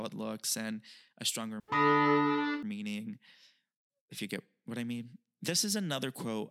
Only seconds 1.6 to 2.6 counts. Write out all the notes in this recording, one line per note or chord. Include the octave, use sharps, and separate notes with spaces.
D3 D4 A4 A5 B5 D#6 A#6